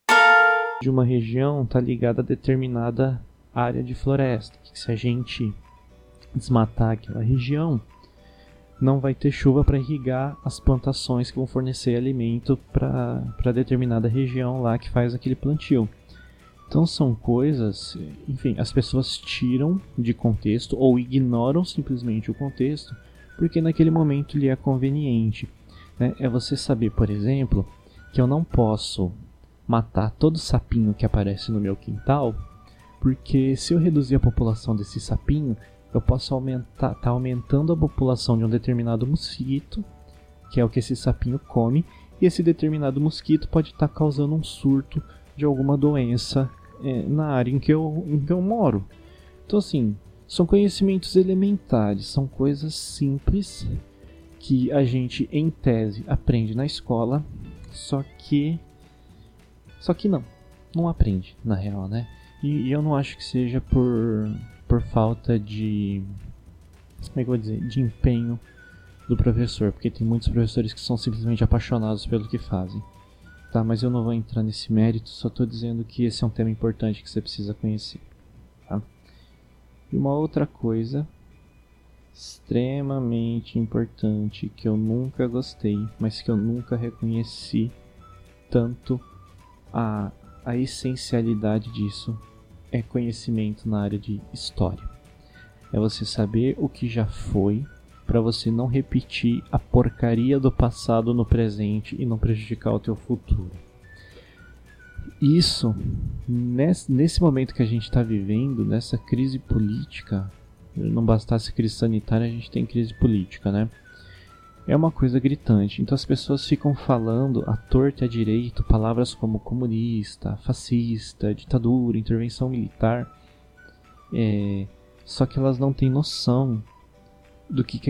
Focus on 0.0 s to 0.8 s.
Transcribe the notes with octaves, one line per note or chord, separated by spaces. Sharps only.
A4 A#4 F5